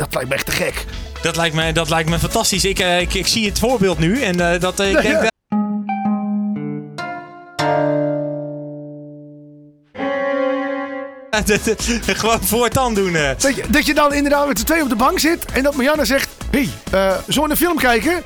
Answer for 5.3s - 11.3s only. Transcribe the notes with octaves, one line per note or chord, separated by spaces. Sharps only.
G#3
G5
G#3
D3
F4
D3 D4 D#4 F4
C4 C#4 C5 C#5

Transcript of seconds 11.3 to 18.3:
dat dat- dat- gewoon voortaan doen. Dat je, dat je dan inderdaad met z'n twee op de bank zit en dat Marianne zegt... Hey, eh, zullen we een film kijken?